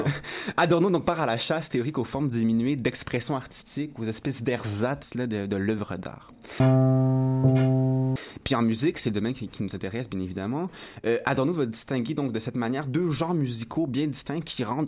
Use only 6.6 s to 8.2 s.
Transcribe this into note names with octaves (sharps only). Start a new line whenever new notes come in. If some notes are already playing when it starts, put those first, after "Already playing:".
Already playing: C3
C3